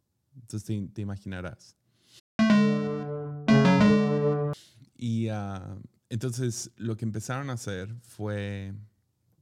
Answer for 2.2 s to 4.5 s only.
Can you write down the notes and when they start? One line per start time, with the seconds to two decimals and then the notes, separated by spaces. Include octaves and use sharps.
2.39 A3
2.50 D3 G#3
3.48 C#3 A3
3.65 F#3
3.80 D3 G#3